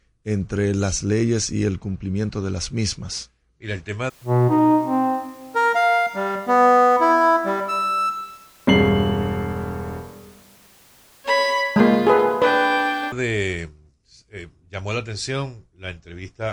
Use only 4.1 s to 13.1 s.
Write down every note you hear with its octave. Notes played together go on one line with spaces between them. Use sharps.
B2
D#4
C4
A#4
F5
G3
B3
E4
G3
E6
E1 G2 C7 F#7
C#5 B5
G#3 A#3 F4
G#4 A4 B4
D4 B4 G5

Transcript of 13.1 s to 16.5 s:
de... Eh, llamó la atención la entrevista